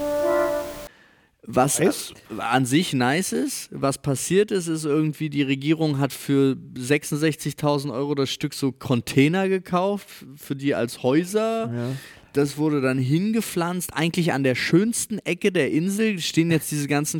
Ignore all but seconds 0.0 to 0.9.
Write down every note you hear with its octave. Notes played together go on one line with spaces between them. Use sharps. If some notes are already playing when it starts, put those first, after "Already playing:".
Already playing: D4
E4 F4 E5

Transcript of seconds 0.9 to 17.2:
Was Nice. an sich nice ist. Was passiert ist, ist irgendwie, die Regierung hat für 66.000 Euro das Stück so Container gekauft, für die als Häuser. Das wurde dann hingepflanzt, eigentlich an der schönsten Ecke der Insel stehen jetzt diese ganzen